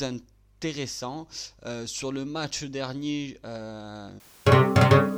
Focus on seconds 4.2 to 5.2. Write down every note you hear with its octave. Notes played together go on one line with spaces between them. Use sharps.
C#3
C3
C#3
C3
C#3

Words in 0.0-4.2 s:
intéressant. Euh, sur le match dernier, euh,